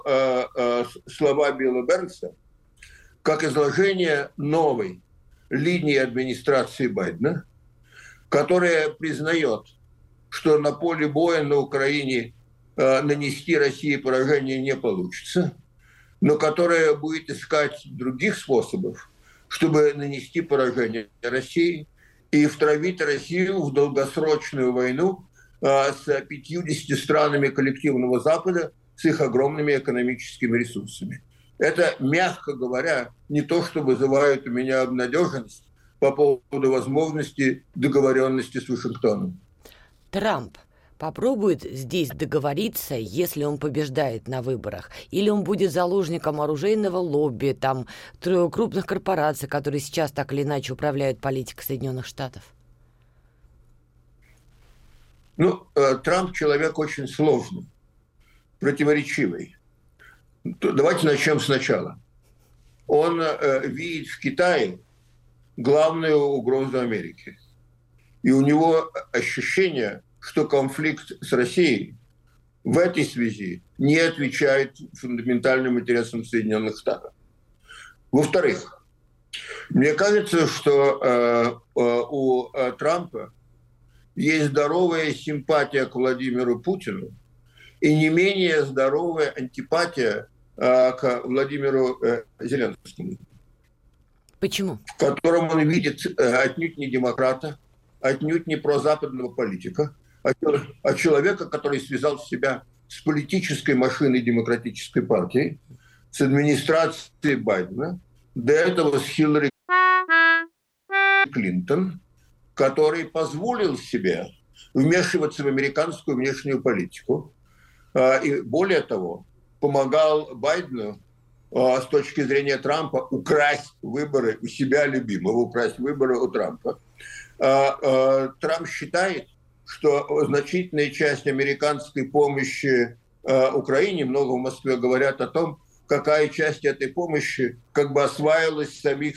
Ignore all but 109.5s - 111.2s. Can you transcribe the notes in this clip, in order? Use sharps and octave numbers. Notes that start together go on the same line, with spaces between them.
F#4
E4
G4